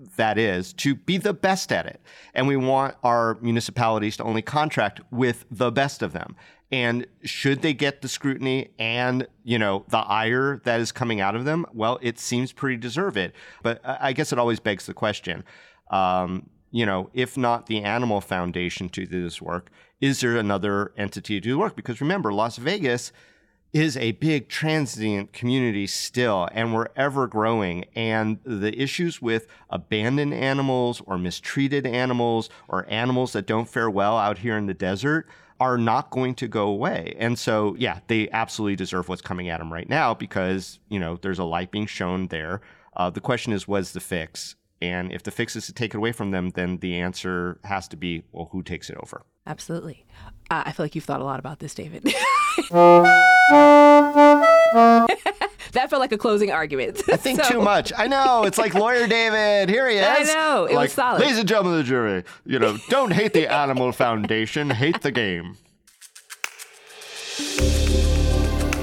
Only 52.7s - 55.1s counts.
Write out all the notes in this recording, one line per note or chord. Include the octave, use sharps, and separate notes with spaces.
F3
F#5
D4
D4
E5
A#3